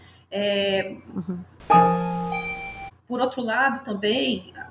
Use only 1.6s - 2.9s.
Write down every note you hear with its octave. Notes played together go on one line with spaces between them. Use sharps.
F3 A#4 G#5 A5 D#6
G5 D7